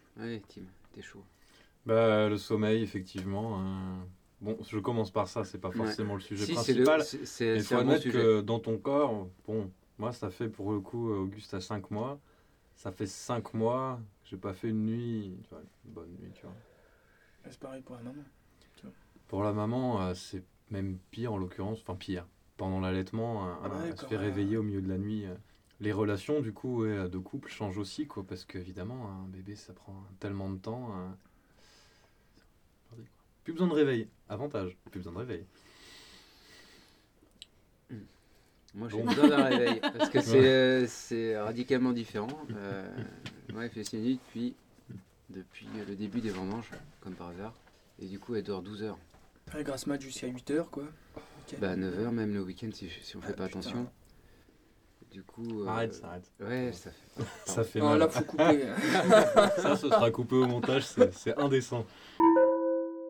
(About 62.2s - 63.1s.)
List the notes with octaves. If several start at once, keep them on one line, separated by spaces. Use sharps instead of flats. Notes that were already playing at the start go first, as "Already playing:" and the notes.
Already playing: E4 B5
C5